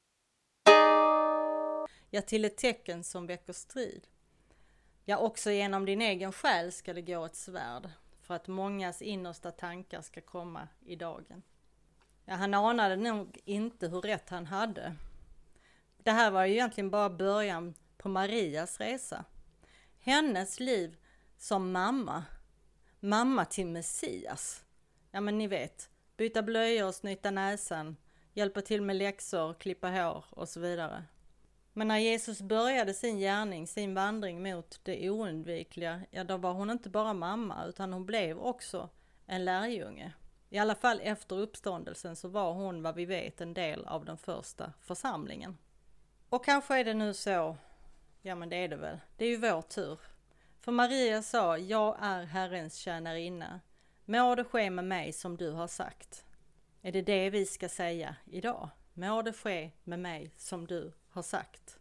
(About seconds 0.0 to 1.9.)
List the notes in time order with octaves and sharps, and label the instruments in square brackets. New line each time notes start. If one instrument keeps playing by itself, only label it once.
[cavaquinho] D#4 G#4 D5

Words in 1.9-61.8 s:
ja till ett tecken som väcker strid. Ja, också genom din egen själ ska det gå ett svärd för att mångas innersta tankar ska komma i dagen. Ja, han anade nog inte hur rätt han hade. Det här var ju egentligen bara början på Marias resa. Hennes liv som mamma mamma till Messias. Ja men ni vet, byta blöjor, snyta näsan, hjälpa till med läxor, klippa hår och så vidare. Men när Jesus började sin gärning, sin vandring mot det oundvikliga, ja då var hon inte bara mamma utan hon blev också en lärjunge. I alla fall efter uppståndelsen så var hon vad vi vet en del av den första församlingen. Och kanske är det nu så, ja men det är det väl, det är ju vår tur för Maria sa, jag är Herrens tjänarinna. Må det ske med mig som du har sagt. Är det det vi ska säga idag? Må det ske med mig som du har sagt.